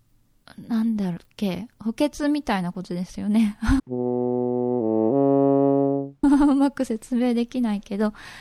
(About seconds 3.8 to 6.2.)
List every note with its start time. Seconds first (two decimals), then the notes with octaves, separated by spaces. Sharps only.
3.89 B2
4.81 A2
5.11 C#3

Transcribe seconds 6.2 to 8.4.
うまく説明できないけど、